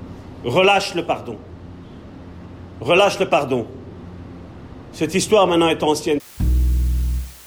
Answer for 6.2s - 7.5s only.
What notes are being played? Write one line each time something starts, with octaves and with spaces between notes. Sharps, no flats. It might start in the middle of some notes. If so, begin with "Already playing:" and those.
B1 E3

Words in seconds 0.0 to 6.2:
Relâche le pardon. Relâche le pardon. Cette histoire maintenant est ancienne.